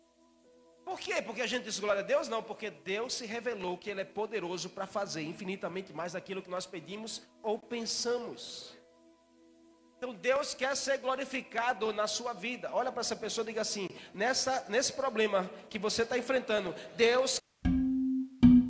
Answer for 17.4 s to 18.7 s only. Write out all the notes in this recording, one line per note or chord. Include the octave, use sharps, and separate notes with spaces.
C4
B3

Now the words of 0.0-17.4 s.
Por quê? Porque a gente diz glória a Deus? Não, porque Deus se revelou que Ele é poderoso para fazer infinitamente mais daquilo que nós pedimos ou pensamos. Então Deus quer ser glorificado na sua vida. Olha para essa pessoa e diga assim: nessa, nesse problema que você está enfrentando, Deus